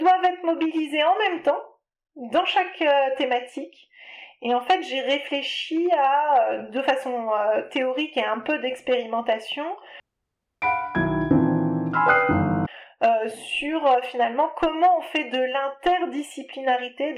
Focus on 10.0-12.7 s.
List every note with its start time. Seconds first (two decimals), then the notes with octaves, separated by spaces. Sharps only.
10.62 F5 F#5 B5 D7
10.95 B1 D#3 E4 G#6
11.30 A#2 D#3 E3 C4 D4
11.93 G#5 B5 C6 E6 F6
12.06 B4 D5 G5 D#6 F#6 C7
12.29 G1 D#3 E3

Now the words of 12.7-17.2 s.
euh, sur finalement comment on fait de l'interdisciplinarité, de